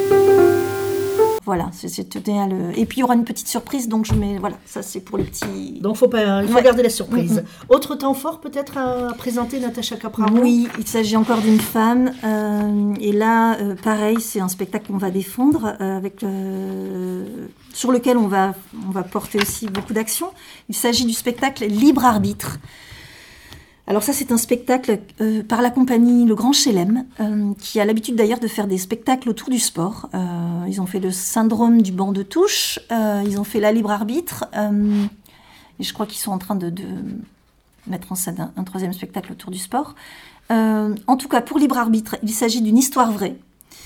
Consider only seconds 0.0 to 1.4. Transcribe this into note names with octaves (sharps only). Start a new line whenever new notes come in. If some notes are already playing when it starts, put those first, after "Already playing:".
Already playing: G4
G4
G4
F4
A4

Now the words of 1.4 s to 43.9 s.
Voilà, c'est le... Et puis il y aura une petite surprise, donc je mets voilà, ça c'est pour les petits. Donc faut pas, il faut garder la surprise. Autre temps fort peut-être à présenter, Natacha Capra. Oui, il s'agit encore d'une femme. Euh, et là, euh, pareil, c'est un spectacle qu'on va défendre euh, avec sur lequel on va porter aussi beaucoup d'action. Il s'agit du spectacle Libre arbitre. alors ça, c'est un spectacle euh, par la compagnie Le Grand Chelem, euh, qui a l'habitude d'ailleurs de faire des spectacles autour du sport. Euh, ils ont fait le syndrome du banc de touche, ils ont fait la libre arbitre, et je crois qu'ils sont en train de, mettre en scène un, troisième spectacle autour du sport. en tout cas, pour libre arbitre, il s'agit d'une histoire vraie.